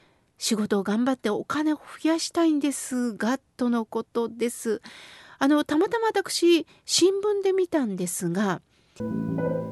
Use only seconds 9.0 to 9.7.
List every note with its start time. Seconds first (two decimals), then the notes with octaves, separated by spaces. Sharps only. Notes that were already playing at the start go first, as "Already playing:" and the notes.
Already playing: A2 B4
9.10 A1
9.28 A1
9.38 B4
9.46 A2 C5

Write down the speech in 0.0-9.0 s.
仕事を頑張ってお金を増やしたいんですが、とのことです。あの、たまたま私、新聞で見たんですが、